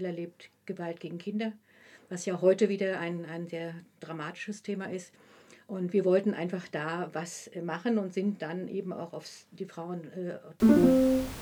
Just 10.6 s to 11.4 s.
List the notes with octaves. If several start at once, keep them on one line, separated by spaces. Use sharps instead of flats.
A3
D4
F3
C4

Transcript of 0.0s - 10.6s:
erlebt, Gewalt gegen Kinder, was ja heute wieder ein, ein sehr dramatisches Thema ist. Und wir wollten einfach da was machen und sind dann eben auch auf die Frauen, äh,